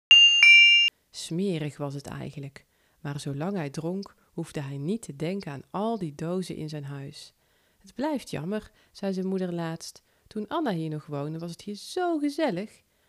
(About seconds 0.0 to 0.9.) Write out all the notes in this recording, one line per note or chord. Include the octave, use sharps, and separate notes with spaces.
F7
D7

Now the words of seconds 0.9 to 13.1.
Smerig was het eigenlijk, maar zolang hij dronk, hoefde hij niet te denken aan al die dozen in zijn huis. Het blijft jammer, zei zijn moeder laatst. Toen Anna hier nog woonde, was het hier zo gezellig.